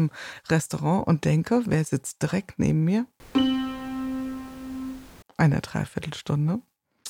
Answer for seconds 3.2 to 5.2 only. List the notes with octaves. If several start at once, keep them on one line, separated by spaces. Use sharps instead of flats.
C4 F#7